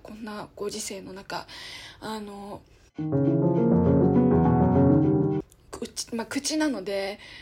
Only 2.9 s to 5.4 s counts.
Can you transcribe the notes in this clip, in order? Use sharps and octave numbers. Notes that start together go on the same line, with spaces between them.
D#3
C#3
E3
F3
A#3
F2
C#3
F#3
B3
E2
B2
F#2
C#3
D#3
G3
D#3